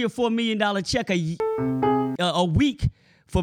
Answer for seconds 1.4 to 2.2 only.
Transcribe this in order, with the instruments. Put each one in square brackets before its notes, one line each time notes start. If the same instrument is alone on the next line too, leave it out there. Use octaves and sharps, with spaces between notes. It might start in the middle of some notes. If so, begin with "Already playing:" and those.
Already playing: [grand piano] A4
C3
C3 G#4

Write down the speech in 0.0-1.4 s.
or four million dollar check a,